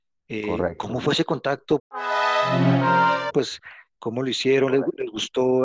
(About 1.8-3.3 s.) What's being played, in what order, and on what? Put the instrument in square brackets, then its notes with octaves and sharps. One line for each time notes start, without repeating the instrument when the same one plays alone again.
[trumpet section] B3 G#4 [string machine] D#5 E5 A5
[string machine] C3 F3 C#4
[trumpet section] A#4 C5 [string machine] D5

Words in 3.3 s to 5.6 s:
Pues, ¿cómo lo hicieron? ¿Les, les gustó?